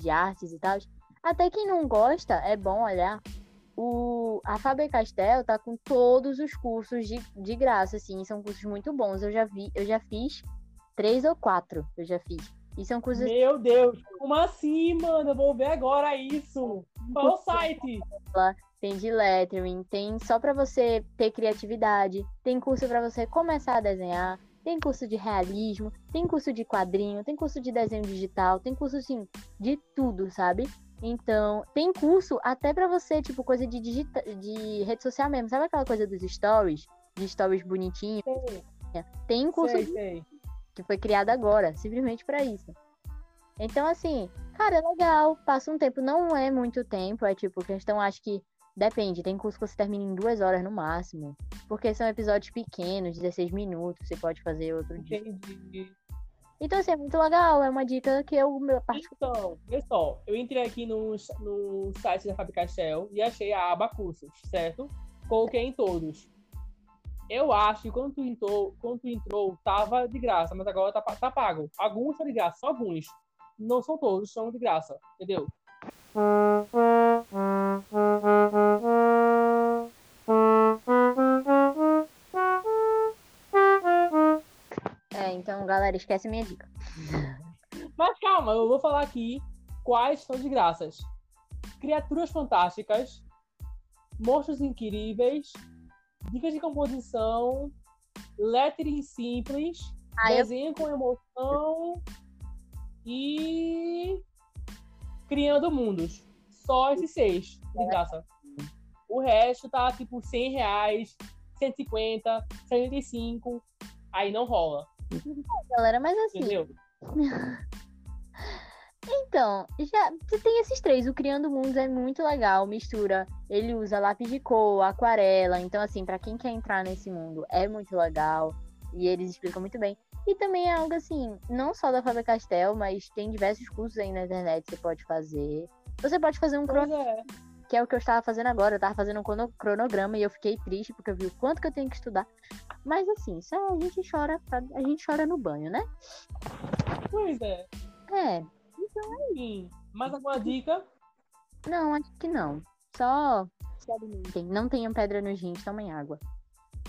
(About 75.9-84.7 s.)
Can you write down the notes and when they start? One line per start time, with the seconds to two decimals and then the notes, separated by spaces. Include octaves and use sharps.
76.17 G#3
76.75 A#3
77.34 G3
77.94 G#3
78.23 G#3
78.53 G#3
78.82 A#3
80.29 A3
80.88 B3
81.17 C4
81.47 C#4
81.78 D#4
82.35 F#4
82.66 A4
83.54 G4
83.84 F4
84.13 D#4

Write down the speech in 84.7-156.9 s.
É, então, galera, esquece minha dica. Mas calma, eu vou falar aqui quais são de graças. Criaturas Fantásticas, Monstros Incríveis, Dicas de Composição, Lettering Simples, Ah, eu- Desenho com Emoção e Criando Mundos. Só esses seis, de graça. O resto tá tipo 100 reais, 150, 75, aí não rola, galera, mas assim. entendeu? Então, já você tem esses três. O Criando Mundos é muito legal, mistura. Ele usa lápis de cor, aquarela. Então, assim, pra quem quer entrar nesse mundo, é muito legal. E eles explicam muito bem. E também é algo assim, não só da Faber Castell, mas tem diversos cursos aí na internet que você pode fazer. Você pode fazer um crono, Pois é. que é o que eu estava fazendo agora. Eu tava fazendo um crono- cronograma e eu fiquei triste porque eu vi o quanto que eu tenho que estudar. Mas assim, só a gente chora, pra- a gente chora no banho, né? Pois é. É, Sim. Mais alguma dica? Não, acho que não. Só se alimentem. Não tenham pedra nos rins, tomem água.